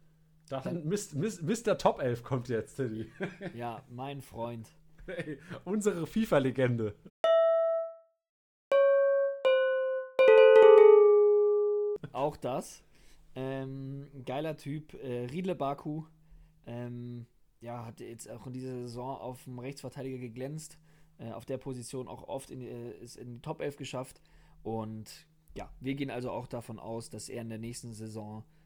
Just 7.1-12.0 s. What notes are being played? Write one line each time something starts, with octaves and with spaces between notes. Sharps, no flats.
E5
C#5
C5
C5
A4
C5
A4
G#4
G#4